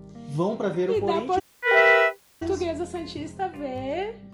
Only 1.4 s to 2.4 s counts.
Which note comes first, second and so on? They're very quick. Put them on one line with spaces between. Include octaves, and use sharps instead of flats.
B4 A#4 G4 E5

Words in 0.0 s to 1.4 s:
vão pra ver o E da Corinthians.